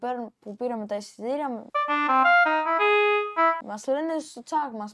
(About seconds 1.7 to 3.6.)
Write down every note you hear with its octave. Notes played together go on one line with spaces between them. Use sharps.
D5
D4
C4
F5
D#4
E4
G#4
E4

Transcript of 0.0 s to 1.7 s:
παίρν- που πήραμε τα εισιτήρια,